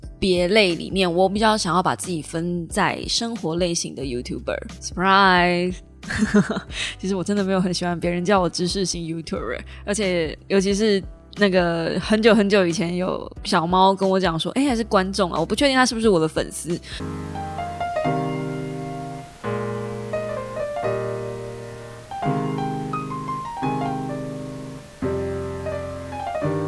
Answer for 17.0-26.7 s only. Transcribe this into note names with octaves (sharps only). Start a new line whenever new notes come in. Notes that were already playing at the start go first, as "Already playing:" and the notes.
Already playing: F2 D#3 G#3
G5
F5
F5
D#5
C3 D#3 G3 F5
A#2 G#3
D#5
D5
C5
D#5
D5
F5
A#2 G3 D#5
G5
C3 D#3 G#3 F5
G5
D#6
C6
C6
A#5
G5
C3 D#3 G#3 G#5
F5
G5
D5
F2 C3 G3
D#5
D5
G#5
G5
F5
D#5
G2 D#3 G3 D5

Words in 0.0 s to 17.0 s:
别类里面，我比较想要把自己分在生活类型的 YouTuber。Surprise！其实我真的没有很喜欢别人叫我知识型 YouTuber，而且尤其是。那个很久很久以前有小猫跟我讲说，哎，还是观众啊，我不确定他是不是我的粉丝。